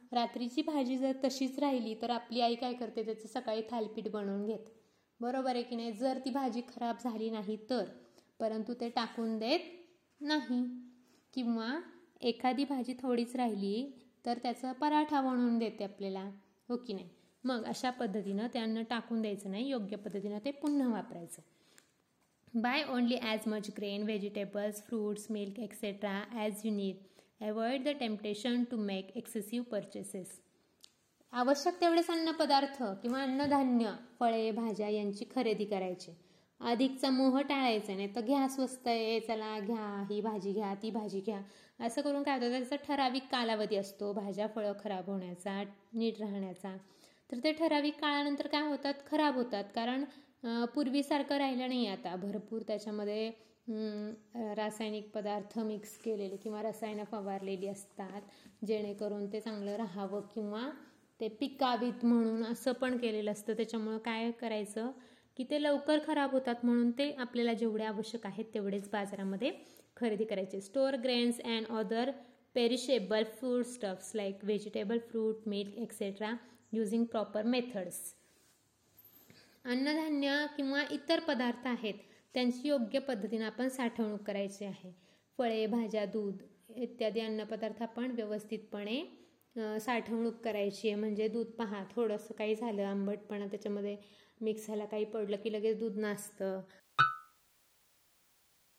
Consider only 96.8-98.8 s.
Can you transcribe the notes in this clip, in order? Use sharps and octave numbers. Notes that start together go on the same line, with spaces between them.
D#6 E6 F#6